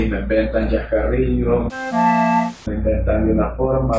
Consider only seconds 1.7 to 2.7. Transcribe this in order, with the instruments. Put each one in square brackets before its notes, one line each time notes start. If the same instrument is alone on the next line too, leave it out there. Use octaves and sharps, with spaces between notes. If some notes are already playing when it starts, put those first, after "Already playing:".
[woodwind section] C4 C5
[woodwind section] F3 A#3 [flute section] E5 A5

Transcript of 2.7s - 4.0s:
me inventan de una forma